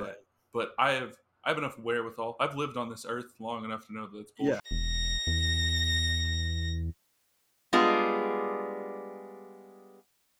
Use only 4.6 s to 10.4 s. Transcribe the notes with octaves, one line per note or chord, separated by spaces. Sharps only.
E1 A#6
E2
G3 G#3 B3 D4 F4 G#4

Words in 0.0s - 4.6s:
Right. But I have I have enough wherewithal. I've lived on this earth long enough to know that it's Yeah.